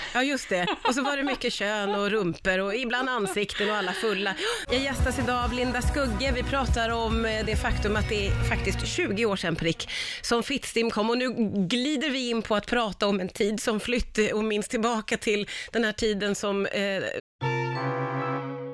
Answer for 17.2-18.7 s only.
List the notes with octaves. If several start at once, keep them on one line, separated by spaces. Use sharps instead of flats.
C3 F4 A#4 A5
C#3 E4 F4 G4 B4
E6 G#6 B6